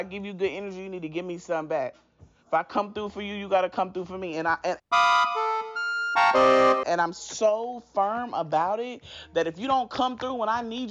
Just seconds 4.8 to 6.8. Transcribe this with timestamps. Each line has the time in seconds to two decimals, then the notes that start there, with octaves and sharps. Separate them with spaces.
4.92 F5 B5 D6 D#6
5.36 A4
5.76 F6
6.16 F5 G5 A5 A#5 C#6
6.34 C4 G4 C5 D5 D#5 C6